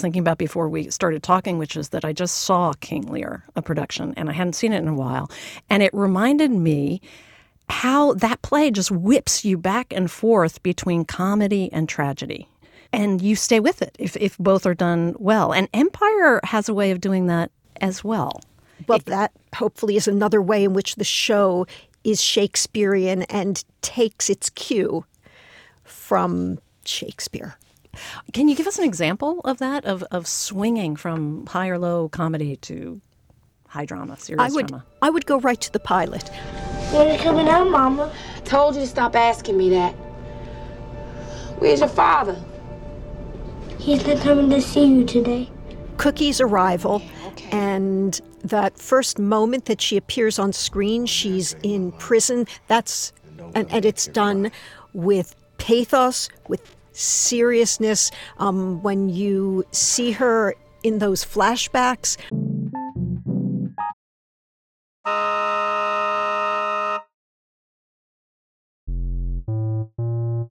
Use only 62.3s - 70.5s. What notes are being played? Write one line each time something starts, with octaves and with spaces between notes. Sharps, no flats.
C#3 E3 G3 A3
C4 A5
D2 B2 F3 F#3
C3 E3 F#3 G3 B3 C#4
G#5 A#5 D#6
G#3 A#5 D#6 E6
F1
A2
A#2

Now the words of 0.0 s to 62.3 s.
thinking about before we started talking, which is that I just saw King Lear, a production, and I hadn't seen it in a while, and it reminded me how that play just whips you back and forth between comedy and tragedy. And you stay with it if, if both are done well. And Empire has a way of doing that as well. Well, it, that hopefully is another way in which the show is Shakespearean and takes its cue from Shakespeare. Can you give us an example of that, of, of swinging from high or low comedy to high drama, serious I would, drama? I would go right to the pilot. When are you coming out, Mama? Told you to stop asking me that. Where's your father? He's not coming to see you today. Cookie's arrival okay. and that first moment that she appears on screen, she's in prison. That's and, and it's done with pathos, with seriousness. Um, when you see her in those flashbacks,